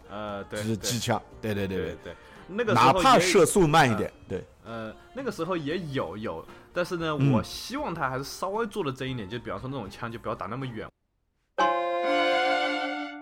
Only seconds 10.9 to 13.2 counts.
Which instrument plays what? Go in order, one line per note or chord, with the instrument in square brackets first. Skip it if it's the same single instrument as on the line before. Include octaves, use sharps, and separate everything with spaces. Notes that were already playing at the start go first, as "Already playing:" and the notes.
[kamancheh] F4 [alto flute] C5 [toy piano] C#5 G#5 C6
[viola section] D4 F5 F#5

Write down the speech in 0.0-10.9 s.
呃，对，就是机枪。对对对对对，那个哪怕射速慢一点，对。呃，那个时候也有有。但是呢，我希望他还是稍微做的真一点，就比方说那种枪就不要打那么远。